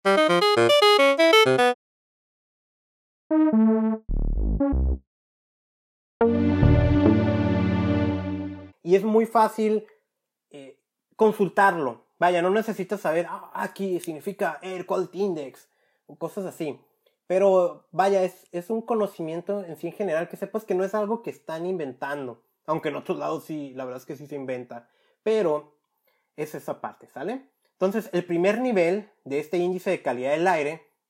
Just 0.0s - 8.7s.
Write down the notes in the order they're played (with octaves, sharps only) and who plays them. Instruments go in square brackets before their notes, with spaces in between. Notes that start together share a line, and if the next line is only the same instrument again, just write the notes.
[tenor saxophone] G3
D#4
F3
G#4
A#2
D5
G#4
C#4
E4
A4
C3
B3
[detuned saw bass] D#4
A3
D1
G#1
C#4
C2
[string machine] F#2 D4 [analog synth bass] A#3
[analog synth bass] D#1
A2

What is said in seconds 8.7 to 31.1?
Y es muy fácil eh, consultarlo. Vaya, no necesitas saber, ah, aquí significa Air Quality Index, o cosas así. Pero vaya, es, es un conocimiento en sí en general, que sepas que no es algo que están inventando. Aunque en otros lados sí, la verdad es que sí se inventa pero es esa parte, ¿sale? Entonces, el primer nivel de este índice de calidad del aire